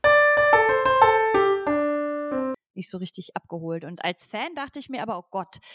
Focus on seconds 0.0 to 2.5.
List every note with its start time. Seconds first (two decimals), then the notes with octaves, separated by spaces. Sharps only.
0.04 D5
0.37 D5
0.53 A4
0.69 C5
0.85 C5
1.02 A4
1.34 G4
1.67 D4
2.31 C4